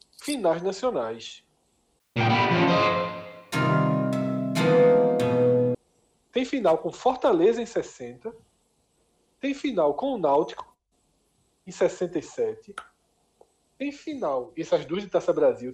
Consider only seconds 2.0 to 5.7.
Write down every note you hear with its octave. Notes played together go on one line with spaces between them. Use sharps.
A#2 G5
G3 B3
F3 C#4
C5 D#5
C3 D#3 G3 F4 D5 A#5
E5
E3 F3 G#3 A#3 B3 D#4
B2